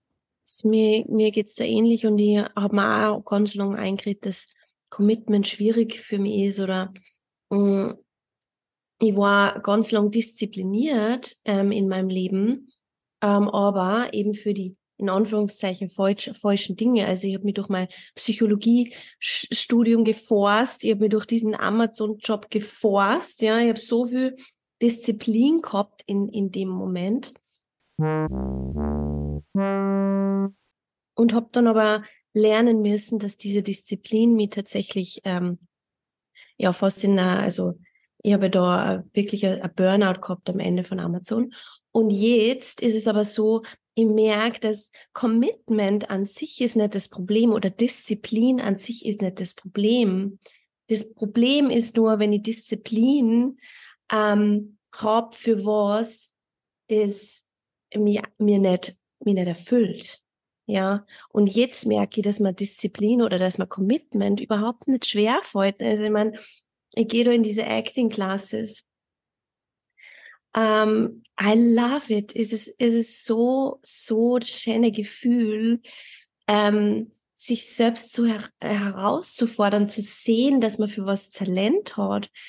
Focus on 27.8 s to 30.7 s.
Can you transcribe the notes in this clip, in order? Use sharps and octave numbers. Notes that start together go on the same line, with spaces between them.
D#3
C2
D2
G3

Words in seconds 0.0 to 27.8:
Mir, mir geht es da ähnlich und ich habe mir auch ganz lange eingeredet, dass Commitment schwierig für mich ist oder mh, mm, ich war ganz lang diszipliniert ähm, in meinem Leben, ähm, aber eben für die in Anführungszeichen falsch, falschen Dinge. Also ich habe mich durch mein Psychologiestudium geforst, ich habe mich durch diesen Amazon-Job geforst, ja, ich habe so viel Disziplin gehabt in, in dem Moment